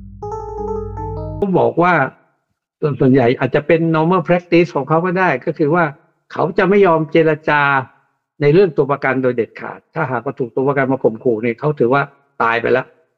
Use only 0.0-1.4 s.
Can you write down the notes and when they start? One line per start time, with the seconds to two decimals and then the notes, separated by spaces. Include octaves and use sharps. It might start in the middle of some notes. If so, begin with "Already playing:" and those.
Already playing: A1 G2
0.22 A1 G#4
0.32 A4
0.40 G#4
0.49 A4
0.58 G2 G#4
0.68 A4
0.76 G#4
0.97 D#3 A4
1.17 D#4